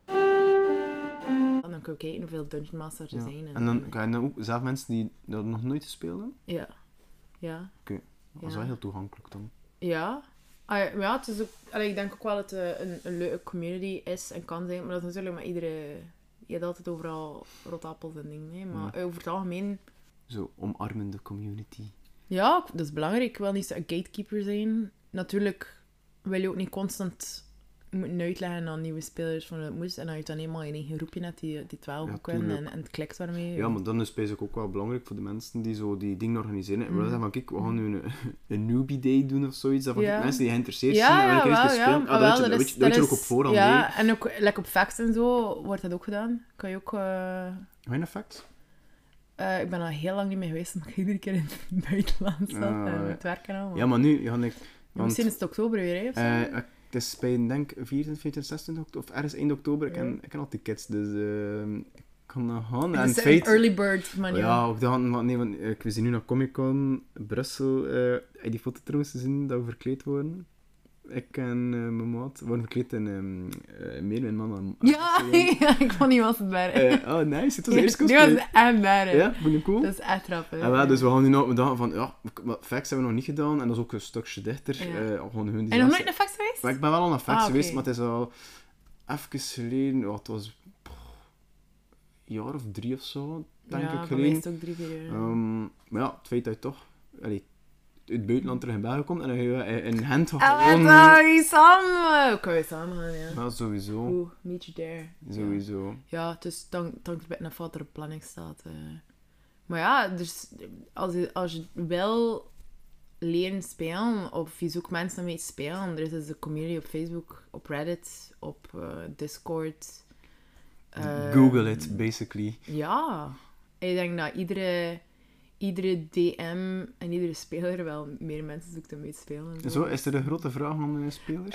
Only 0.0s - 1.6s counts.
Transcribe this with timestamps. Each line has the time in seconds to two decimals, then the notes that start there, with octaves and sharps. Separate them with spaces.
0.11 G4
0.67 D4
1.23 C4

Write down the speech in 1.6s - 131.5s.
En dan kunnen we kijken hoeveel Dungeon Masters er Ja. zijn. En dan kan je ook zelf mensen die dat nog nooit gespeeld hebben. Ja. Ja. Dat is wel heel toegankelijk dan. Ja. Ah, ja, maar ja, het is ook, allee, ik denk ook wel dat het een, een leuke community is en kan zijn. Maar dat is natuurlijk met iedere... Je hebt altijd overal rotappels en dingen. Hè. Maar over het algemeen... Zo, omarmende community. Ja, dat is belangrijk. Ik wil niet een gatekeeper zijn. Natuurlijk wil je ook niet constant moeten uitleggen aan nieuwe spelers van het moest. En als je dan eenmaal in één groepje hebt die, die het wel Ja, goed kunnen en, en het klikt daarmee. Ja, maar dan is het ook wel belangrijk voor de mensen die zo die dingen organiseren. En we Mhm. zeggen van, kijk, we gaan nu een, een newbie day doen of zoiets. Dat Ja. mensen die geïnteresseerd Ja, zijn, en ja, eens ja. spelen. Ah, dat weet je- dat je- ook op voorhand Ja, mee. en ook like op facts en zo wordt dat ook gedaan. Kan je ook... eh, Geen effect? eh, ik ben al heel lang niet meer geweest, omdat ik iedere keer in het buitenland zat Ah, en ja. met werken al. Ja, maar nu ga ik... Want, Misschien is het oktober weer, hè, of zo. eh, het is bij, denk, 24, 25, 26 oktober, of ergens eind oktober. Ik ken, ik ken al tickets, dus eh, ik kan dat gaan. Het En is het een early bird manier. Ja, ook dat, want, nee, want eh, ik zie nu naar Comic Con Brussel. je die foto trouwens gezien dat we verkleed worden? Ik en eh, mijn maat worden verkleed in eh, meer mijn man dan. Ja, ja, ik vond iemand het bij. Eh, oh, nice. Het was de eerste Die cosplay. was echt bij. Ja, vond cool? Dat is echt grappig. En wel, dus we gaan nu nog we dachten van, ja, facts hebben we nog niet gedaan en dat is ook een stukje dichter. Ja. eh, gewoon hun die En nog nooit naar Fax geweest? Maar ik ben wel al naar facts Ah, geweest, maar het is al even geleden, ja, het was een jaar of drie of zo, denk ja, ik geleden. het ook drie, vier jaar. Ehm, maar ja, het feit dat je toch allee, het buitenland terug in België komt en dat je eh, in Gent gewoon... wat zou je samen? Hoe kan je samen gaan, ja. Ja, sowieso. Oeh, meet you there. Ja. Sowieso. Ja, dus dan het een beetje af wat er op planning staat. eh. Maar ja, dus als je, als je wil leren spelen, of je zoekt mensen mee te spelen, er is dus een community op Facebook, op Reddit, op eh, Discord. Eh, Google it, basically. Ja, ik denk dat iedere, iedere DM en iedere speler wel meer mensen zoekt om mee te spelen. en Zo, is er een grote vraag aan de spelers?